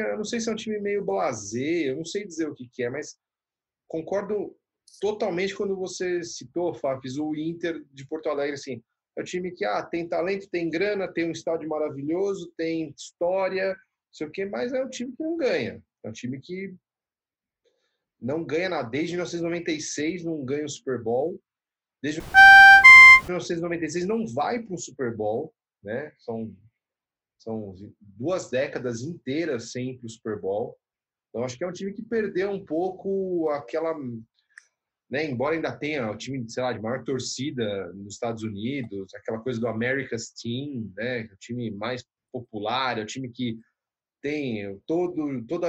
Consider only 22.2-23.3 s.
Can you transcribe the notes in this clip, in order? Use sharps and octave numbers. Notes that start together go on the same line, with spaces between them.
G5
C6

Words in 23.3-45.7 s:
1996 não vai para um Super Bowl, né? São, são duas décadas inteiras sem ir para o Super Bowl. Então acho que é um time que perdeu um pouco aquela, né? Embora ainda tenha o time, sei lá, de maior torcida nos Estados Unidos, aquela coisa do America's Team, né? O time mais popular, é o time que tem todo, toda